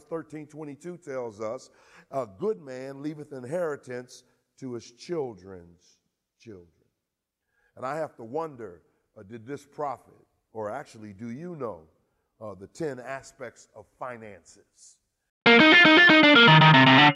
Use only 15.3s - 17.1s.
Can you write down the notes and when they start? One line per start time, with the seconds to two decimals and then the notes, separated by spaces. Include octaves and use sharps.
15.46 A#3
15.60 D#4
15.72 F4
15.85 D#4
15.97 F4
16.10 D#4
16.23 D4
16.36 A#3
16.48 D#3
16.61 D#3
16.74 C3
16.87 C3
16.98 D3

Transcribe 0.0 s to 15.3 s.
13 22 tells us, A good man leaveth inheritance to his children's children. And I have to wonder uh, did this prophet, or actually, do you know uh, the 10 aspects of finances?